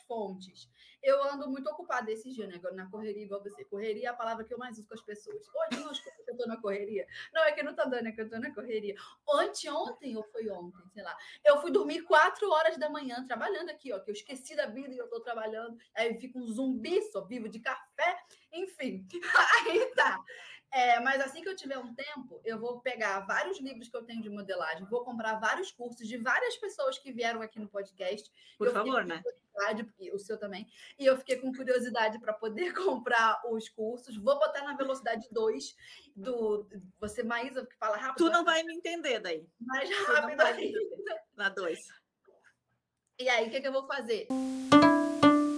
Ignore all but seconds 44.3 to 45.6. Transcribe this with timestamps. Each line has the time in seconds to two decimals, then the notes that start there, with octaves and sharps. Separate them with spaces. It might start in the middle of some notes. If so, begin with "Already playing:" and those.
Already playing: C4
44.72 D4
44.82 E4
45.23 D4